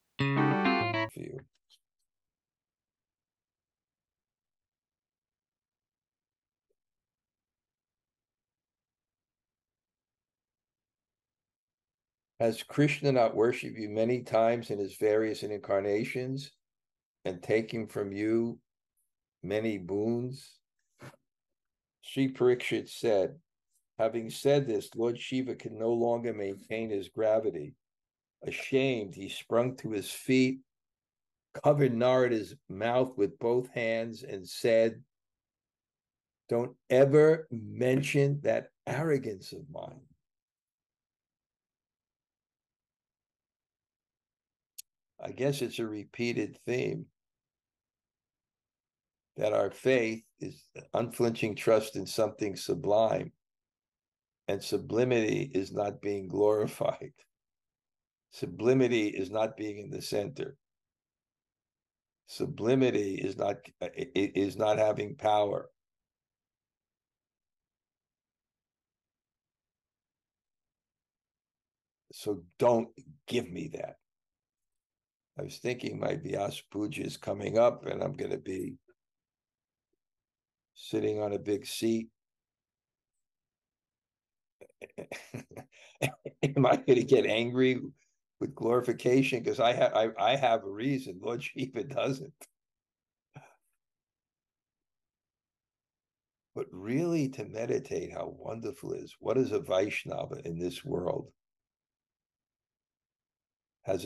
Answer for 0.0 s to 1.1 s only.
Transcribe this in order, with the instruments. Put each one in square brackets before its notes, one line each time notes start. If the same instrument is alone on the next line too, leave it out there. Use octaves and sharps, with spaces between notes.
[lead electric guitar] C#3 [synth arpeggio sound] D#7
[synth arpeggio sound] G#3 D#4 [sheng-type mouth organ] F#4 G4 A4
[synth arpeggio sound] G3
[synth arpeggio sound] C4 [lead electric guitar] F4
[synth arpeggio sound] A2
[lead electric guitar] E4 [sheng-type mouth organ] C#5 A#5 B5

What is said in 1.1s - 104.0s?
for you. Has Krishna not worshipped you many times in his various incarnations? And taking from you many boons? Sri Parikshit said, Having said this, Lord Shiva can no longer maintain his gravity. Ashamed, he sprung to his feet, covered Narada's mouth with both hands, and said, Don't ever mention that arrogance of mine. I guess it's a repeated theme that our faith is unflinching trust in something sublime, and sublimity is not being glorified. Sublimity is not being in the center. Sublimity is not is not having power. So don't give me that. I was thinking my Vyas Puja is coming up, and I'm going to be sitting on a big seat. Am I going to get angry with glorification? Because I have I, I have a reason. Lord Shiva doesn't. But really to meditate how wonderful is. What is a Vaishnava in this world? Has